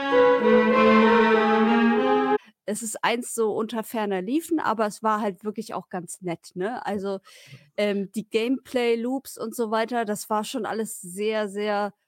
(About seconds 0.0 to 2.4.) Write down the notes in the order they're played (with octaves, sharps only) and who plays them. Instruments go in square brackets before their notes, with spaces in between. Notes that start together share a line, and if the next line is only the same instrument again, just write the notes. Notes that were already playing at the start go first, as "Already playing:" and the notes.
Already playing: [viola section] C#4
[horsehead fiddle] B4
[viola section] A3 [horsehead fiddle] B4
[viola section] A3 [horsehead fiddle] C5
[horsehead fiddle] A#4
G#4
[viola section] A#3
[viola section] C4 [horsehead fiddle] G#4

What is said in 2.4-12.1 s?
es ist eins so unter ferner Liefen, aber es war halt wirklich auch ganz nett, ne? Also ähm, die Gameplay-Loops und so weiter, das war schon alles sehr, sehr